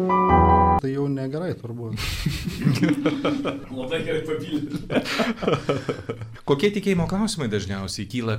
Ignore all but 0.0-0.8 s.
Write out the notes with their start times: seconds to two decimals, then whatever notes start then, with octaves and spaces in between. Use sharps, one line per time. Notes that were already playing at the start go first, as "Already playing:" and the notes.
Already playing: F#3
0.09 B5 D6
0.29 E2 G5 B5
0.49 G5 B5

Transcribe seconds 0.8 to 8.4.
tai jau negerai turbūt. Labai gerai papildyti. Kokie tikėjimo klausimai dažniausiai kyla